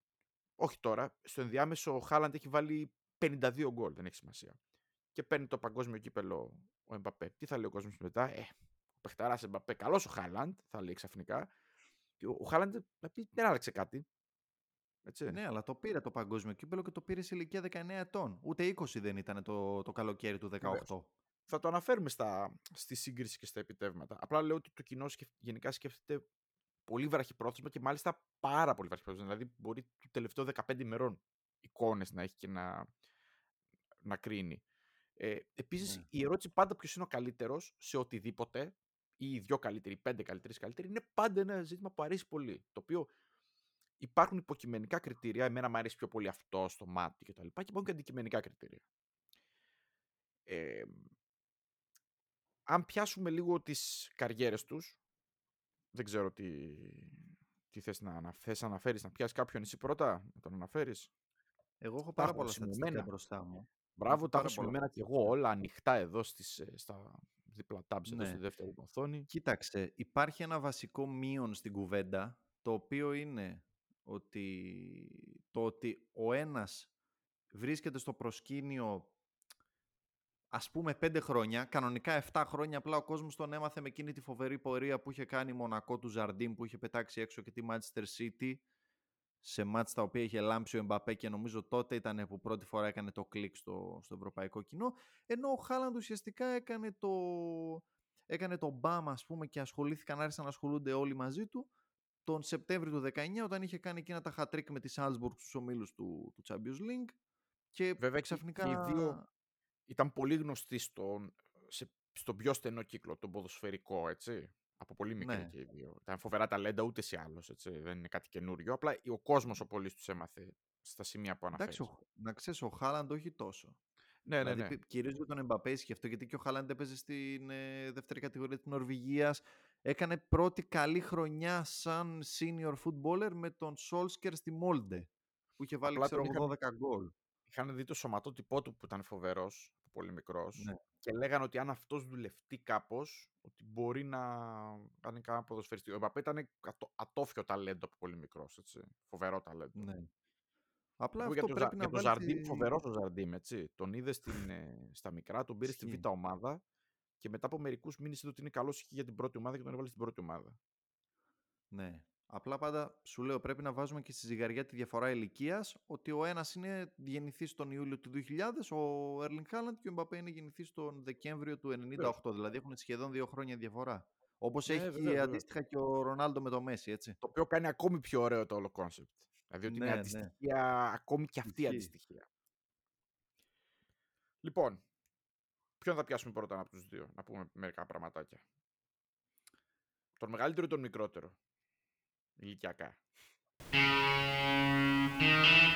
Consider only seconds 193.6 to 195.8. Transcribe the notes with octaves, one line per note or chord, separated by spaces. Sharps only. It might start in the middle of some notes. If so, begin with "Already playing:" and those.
C#3
D#3
E3